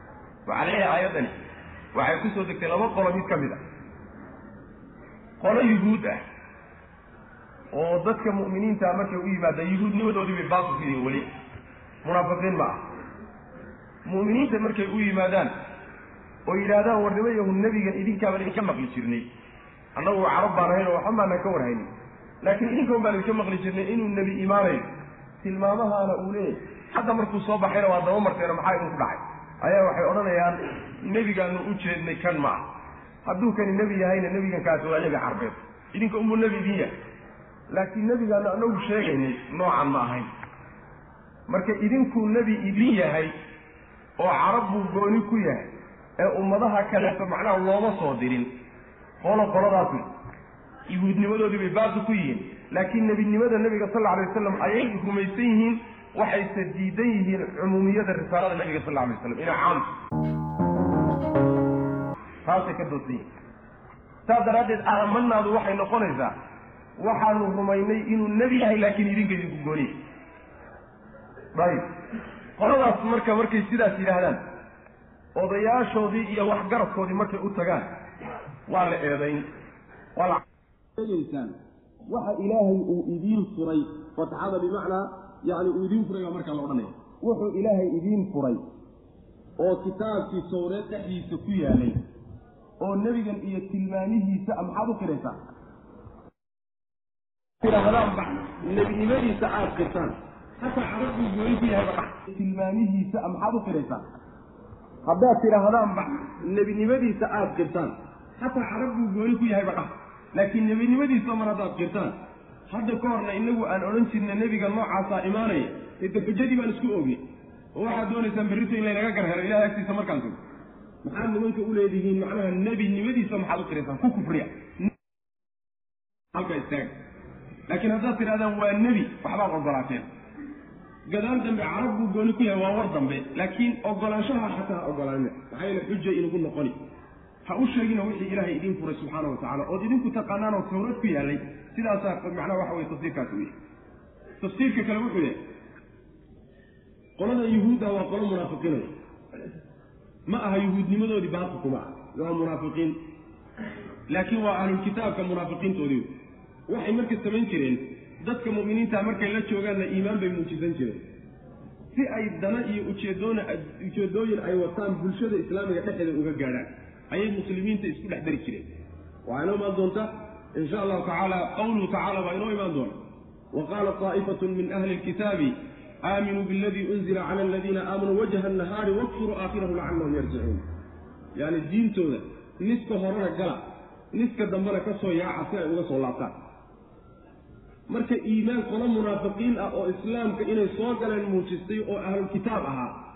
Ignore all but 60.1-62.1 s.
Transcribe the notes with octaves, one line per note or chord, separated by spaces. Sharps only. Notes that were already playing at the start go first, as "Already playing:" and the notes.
D#2 D#3
F2 F3
F#2 F#3
D#2 D#3
C#4
D#4
C#3 C#4
C#4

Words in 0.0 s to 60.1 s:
Waxaa leeyahay aayaddani waxay ku soo degtay laba qolo mid ka mid a qolo yuhuud ah oo dadka mu'miniintaa markay u yimaadaan yuhuudnimadoodii bay baaqi ku yihiin weli. Munaafiqiin ma ah mu'miniinta markay u yimaadaan oo yidhaahdaan warnimo yahu nebigan idinkaabaan idinka maqli jirnay. Annagu carab baan ahayn oo waxba maanan ka warhaynin laakiin idinkan baan idinka maqli jirnay inuu nebi imaanayo. Tilmaamahaana uu leeyahy hadda markuu soo baxayna waa daba marteena maxaa idinku dhacay? Ayaa waxay odhanayaan nebigaanu u jeednay kan ma ah hadduu kani nebi yahayna nebigan kaasi waa nebi carbeed. Idinka unbuu nebi idin yahay laakiin nebigaanu anagu sheegaynay noocan ma ahayn. Marka idinkuu nebi idin yahay oo carab buu gooni ku yahay ee ummadaha kaleeto macnaha looma soo dirin. Qolo qoladaasi yuhuudnimadoodii bay ku yihiin. Laakiin nebinimada nebiga sal alay wasalam ayay rumaysan yihiin waxayse diidan yihiin cumuumiyada risaalada nebiga sal alay waslam inay caam